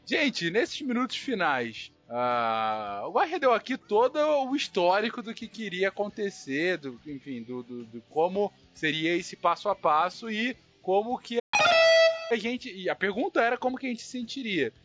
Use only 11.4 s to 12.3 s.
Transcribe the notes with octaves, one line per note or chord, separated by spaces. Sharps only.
G#5
D#5
F5
E5